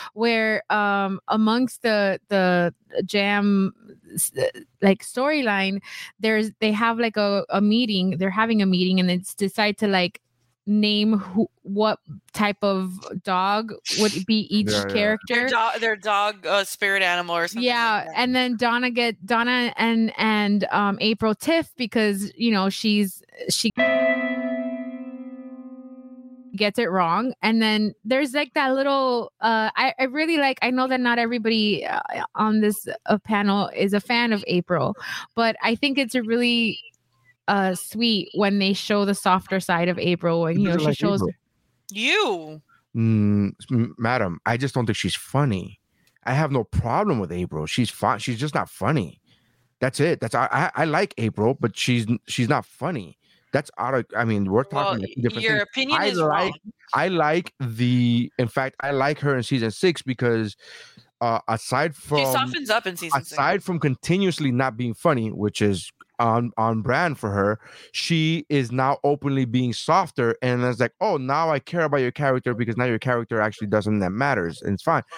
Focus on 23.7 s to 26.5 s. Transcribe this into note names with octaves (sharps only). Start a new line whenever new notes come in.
B3 C4 E5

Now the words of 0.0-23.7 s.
where um amongst the the Jamm like storyline there's they have like a, a meeting they're having a meeting and it's decide to like name who what type of dog would be each Yeah, yeah. character Their dog, their dog uh, spirit animal or something. yeah like that. and then donna get donna and and um april tiff because you know she's she